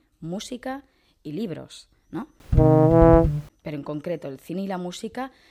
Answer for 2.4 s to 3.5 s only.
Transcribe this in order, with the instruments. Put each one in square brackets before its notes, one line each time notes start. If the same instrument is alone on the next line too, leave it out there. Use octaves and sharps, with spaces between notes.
[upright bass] C#3
[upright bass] C3 [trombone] D#3
[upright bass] B2 [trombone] E3
[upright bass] C3
C#3
D3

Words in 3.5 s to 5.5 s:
Pero en concreto, el cine y la música